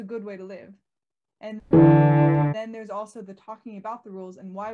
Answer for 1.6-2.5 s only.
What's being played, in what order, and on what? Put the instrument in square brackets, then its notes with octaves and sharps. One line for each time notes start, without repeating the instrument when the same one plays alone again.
[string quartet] D3 [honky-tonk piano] E3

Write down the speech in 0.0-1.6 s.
good way to live. And